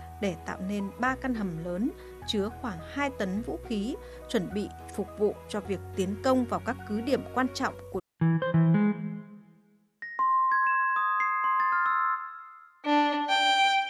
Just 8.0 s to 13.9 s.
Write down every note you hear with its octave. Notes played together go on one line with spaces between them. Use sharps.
E3
C5
E3
G#3
A#6
C6
G#6
E7
D#6
C7
C6
A6
F6
E6
D4
G5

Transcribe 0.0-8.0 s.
để tạo nên ba căn hầm lớn chứa khoảng 2 tấn vũ khí chuẩn bị phục vụ cho việc tiến công vào các cứ điểm quan trọng của